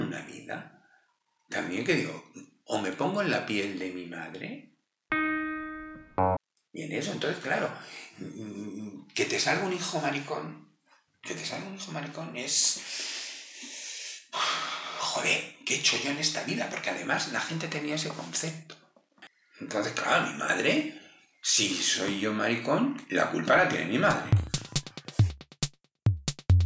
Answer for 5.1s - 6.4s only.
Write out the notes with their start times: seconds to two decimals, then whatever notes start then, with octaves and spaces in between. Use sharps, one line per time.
5.12 D#4
6.18 F#2